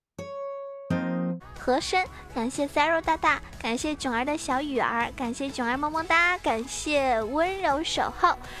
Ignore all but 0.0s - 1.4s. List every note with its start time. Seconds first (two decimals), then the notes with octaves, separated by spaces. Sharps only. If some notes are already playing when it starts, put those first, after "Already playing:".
0.18 C#5
0.90 F3 A#3 C4 D#4 D#5